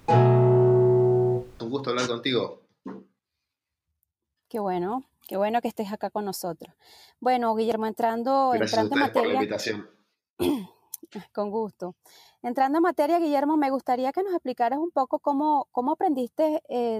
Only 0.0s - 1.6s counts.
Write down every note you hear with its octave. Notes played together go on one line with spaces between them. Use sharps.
B2 F#3 A3 B4 G#5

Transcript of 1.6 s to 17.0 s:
Un gusto hablar contigo. Qué bueno, qué bueno que estés acá con nosotros. Bueno, Guillermo, entrando, entrando en materia. Por la invitación. Con gusto. Entrando en materia, Guillermo, me gustaría que nos explicaras un poco cómo, cómo aprendiste eh,